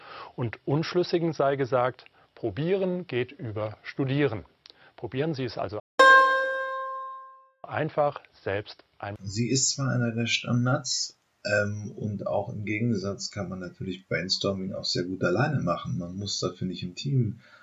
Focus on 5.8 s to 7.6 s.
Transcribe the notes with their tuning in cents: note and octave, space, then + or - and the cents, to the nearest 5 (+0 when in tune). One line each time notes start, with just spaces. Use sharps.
C5 +20